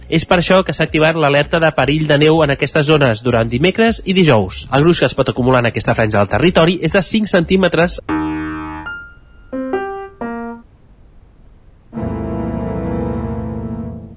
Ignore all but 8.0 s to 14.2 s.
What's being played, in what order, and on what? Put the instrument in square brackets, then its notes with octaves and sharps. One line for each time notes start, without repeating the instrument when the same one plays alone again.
[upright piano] D#2
F6
C4
G4
A#3
[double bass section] C2 F2 A#2 E3 A3 A#3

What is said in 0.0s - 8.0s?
És per això que s'ha activat l'alerta de perill de neu en aquestes zones durant dimecres i dijous. El gruix que es pot acumular en aquesta franja del territori és de 5 centímetres